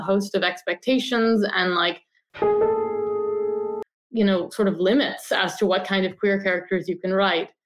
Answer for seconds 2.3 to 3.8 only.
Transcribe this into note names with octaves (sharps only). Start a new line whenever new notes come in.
G#4
A4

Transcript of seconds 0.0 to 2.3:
host of expectations and like